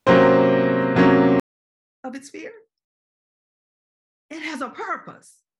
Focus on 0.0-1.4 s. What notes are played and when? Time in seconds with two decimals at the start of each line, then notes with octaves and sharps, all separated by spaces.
0.07 C3 F#3 A#3 C4 C#4 C5
0.95 C3 F#3 A#3 C#4